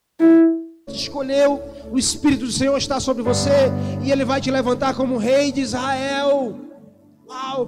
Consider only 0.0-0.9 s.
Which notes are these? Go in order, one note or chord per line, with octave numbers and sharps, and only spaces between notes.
E4